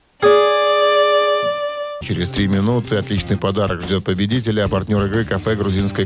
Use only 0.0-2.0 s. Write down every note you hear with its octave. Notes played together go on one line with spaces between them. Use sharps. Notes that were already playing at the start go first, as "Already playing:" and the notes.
G#4 D5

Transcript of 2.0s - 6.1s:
через три минуты. Отличный подарок ждет победителя. А партнер игры кафе грузинской